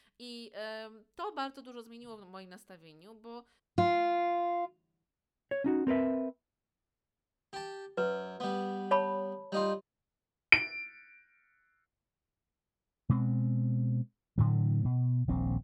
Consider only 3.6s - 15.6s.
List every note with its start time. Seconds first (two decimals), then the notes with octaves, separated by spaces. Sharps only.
3.78 F4
5.51 C#5
5.64 C#4 D#4 F#4
5.87 C4 A#4 B4 E5
7.53 G4 A5
7.98 F#2 B4
8.40 G3 B3
8.91 C#5 A5 B5
9.52 G3 D#4 F4
10.52 D7
13.09 B2 G#3 C4
14.38 A2 D3 E3 F#3
14.85 B2
15.28 D#1 A#1 C4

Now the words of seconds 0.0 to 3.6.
I e, to bardzo dużo zmieniło w moim nastawieniu, bo